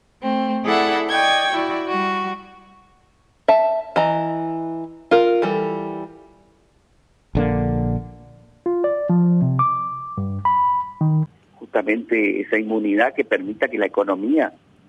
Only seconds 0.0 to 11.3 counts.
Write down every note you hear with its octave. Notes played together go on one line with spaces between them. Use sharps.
A3 C4
E4 G#4 A4 D5 E5 F#5
D5 D#5 G5 C#6 G#6
E4 F#4 D5
G3 F#4
E5 A5
E3 D#5 A#5
F4 A#4
E3 G3 A4
A#1 D3 A#3
F4
D5
F3
C3
D6
G2
B5
D#3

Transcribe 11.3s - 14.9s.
justamente esa inmunidad que permita que la economía